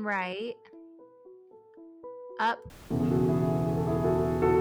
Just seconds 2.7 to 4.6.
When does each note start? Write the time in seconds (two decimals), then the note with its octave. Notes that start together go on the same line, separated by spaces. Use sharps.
2.90 E1 E2 C#3 E3 A4
3.00 G#4
3.10 F#4 A4
3.28 E4 G#4
3.66 G#4
3.77 A4
3.87 E4 G#4
4.04 F#4 A4
4.42 F#4 A4